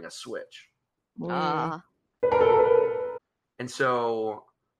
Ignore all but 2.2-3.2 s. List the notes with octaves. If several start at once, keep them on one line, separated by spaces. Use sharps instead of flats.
B4
A#4
A4
A#4
B4